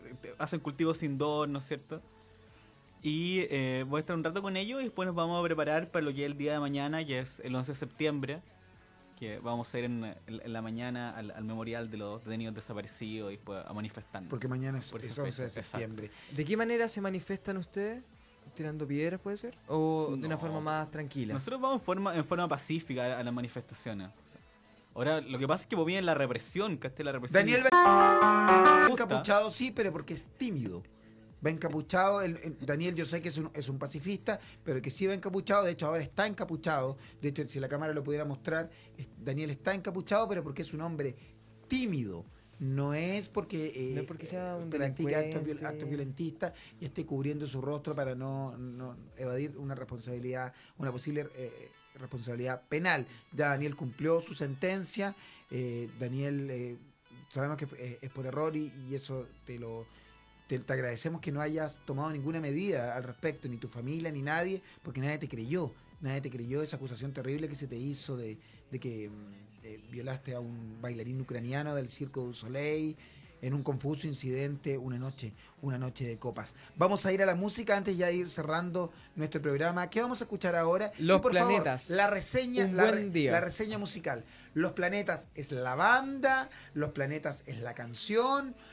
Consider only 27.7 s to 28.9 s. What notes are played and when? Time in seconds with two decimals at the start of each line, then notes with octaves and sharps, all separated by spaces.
27.72 F4
27.85 G3
28.00 G#4
28.21 G#3
28.48 F#3
28.65 D4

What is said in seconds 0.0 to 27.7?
eh, hacen cultivos indoor, ¿no es cierto? Y eh, voy a estar un rato con ellos y después nos vamos a preparar para lo que es el día de mañana, que es el 11 de septiembre, que vamos a ir en, la mañana al, al memorial de los detenidos desaparecidos y pues, a manifestarnos. Porque mañana es, Por es esa 11 de exacto. septiembre. ¿De qué manera se manifiestan ustedes? ¿Tirando piedras puede ser? ¿O de una forma más tranquila? Nosotros vamos en forma, en forma pacífica a, a las manifestaciones. Ahora, lo que pasa es que pues, viene la represión, que la represión Daniel va